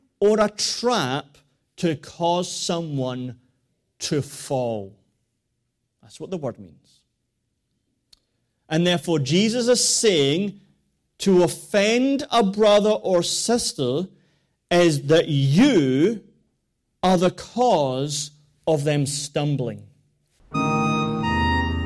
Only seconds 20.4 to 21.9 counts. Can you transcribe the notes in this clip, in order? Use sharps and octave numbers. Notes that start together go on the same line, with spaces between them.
A1 D3 D#3 D#6
E2 C3 A#5